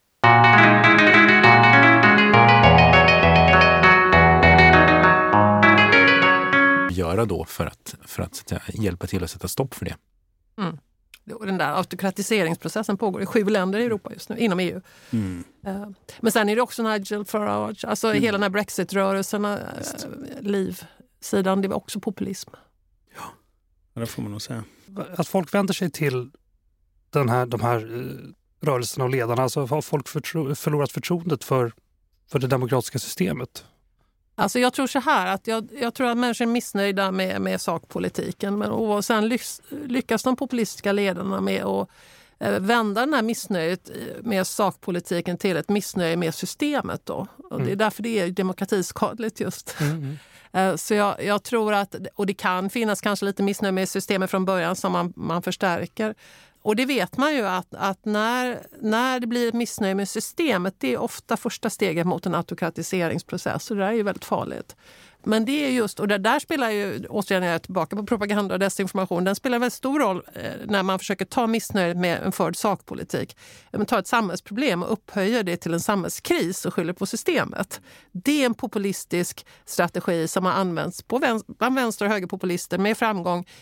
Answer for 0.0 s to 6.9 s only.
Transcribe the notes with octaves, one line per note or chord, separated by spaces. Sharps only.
A#2 F#4
F#4
G#3 E4
D#4
G#3 E4
D#4
F#4
G#3 E4
F#4
A#2 F#4
F#4
C#4
E4
G#3 F#4
G#4
A#2 A#4
B4
E2 C#5
D#5
F#3 C#5
D#5
E2 E5
D#5
C#5
F#3
D#5
F#3 F#4
E2 F#4
E2 F#4
F#4
F#3 D#4
D#4
F#3
G#2
F#3 E4
G#4
C#4 A#4
B4
F#3 C#5
C#4